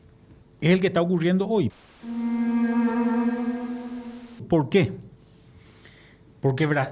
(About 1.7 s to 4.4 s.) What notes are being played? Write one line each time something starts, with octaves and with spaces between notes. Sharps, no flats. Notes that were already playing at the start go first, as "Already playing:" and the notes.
A#3 B3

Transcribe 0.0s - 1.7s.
es el que está ocurriendo hoy.